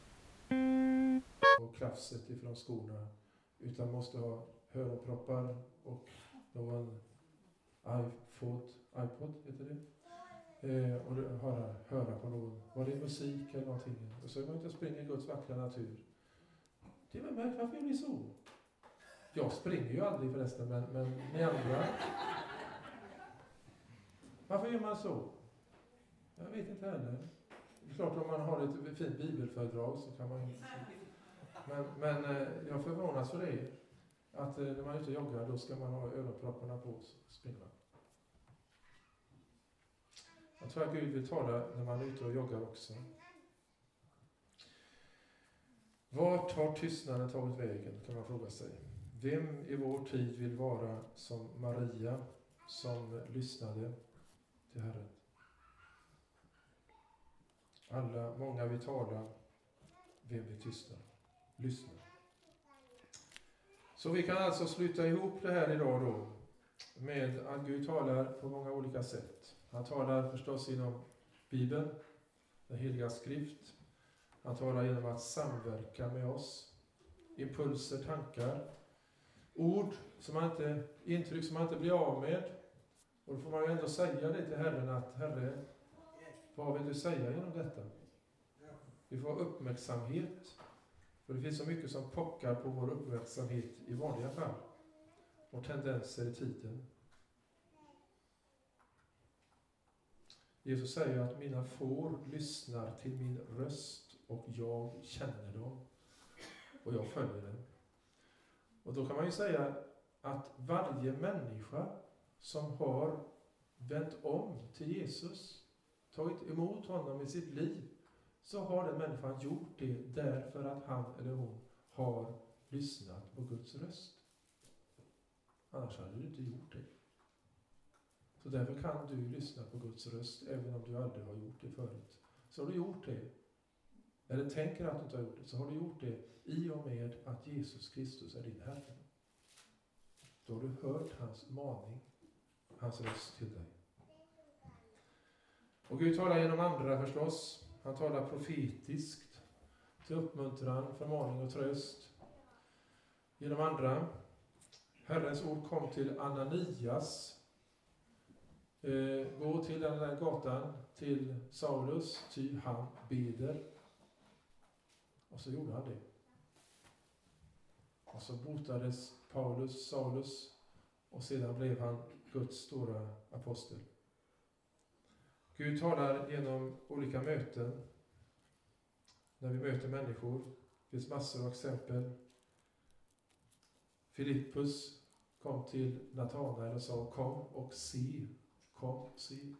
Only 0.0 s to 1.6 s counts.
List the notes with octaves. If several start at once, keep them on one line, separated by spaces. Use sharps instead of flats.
C4
A#4 C#5